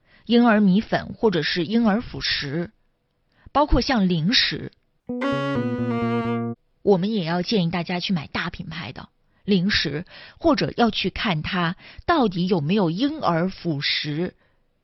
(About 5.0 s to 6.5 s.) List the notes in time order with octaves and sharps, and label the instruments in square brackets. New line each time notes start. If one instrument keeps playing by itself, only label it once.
[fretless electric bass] B3
[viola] C#4
[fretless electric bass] C#3
[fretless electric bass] A#2 [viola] B3
[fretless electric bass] A#2
[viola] A#3
[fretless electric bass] A#2
A#2